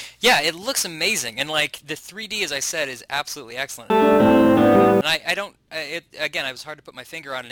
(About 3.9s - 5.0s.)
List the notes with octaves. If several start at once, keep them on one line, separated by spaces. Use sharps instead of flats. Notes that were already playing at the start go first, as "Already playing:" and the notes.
Already playing: G3 A3
D4
A2 C4
A2
B3 D4
G3